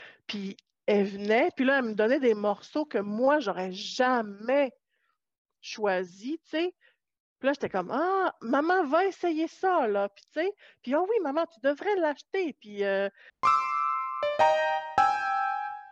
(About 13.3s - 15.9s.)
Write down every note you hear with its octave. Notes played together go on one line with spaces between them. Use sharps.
C6 D6 E6
D5
D#5 G5 A#5
G5 G#5 E6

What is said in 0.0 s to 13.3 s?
Puis elle venait, puis là, elle me donnait des morceaux que moi, j'aurais jamais choisis, tu sais. Puis là, j'étais comme, ah, maman va essayer ça, là. Puis, tu sais, puis, oh oui, maman, tu devrais l'acheter. Puis, euh,